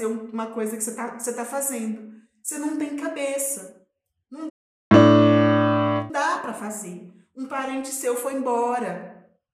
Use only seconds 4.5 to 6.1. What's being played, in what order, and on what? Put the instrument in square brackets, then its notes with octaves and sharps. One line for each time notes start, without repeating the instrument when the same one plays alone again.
[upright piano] A2 D4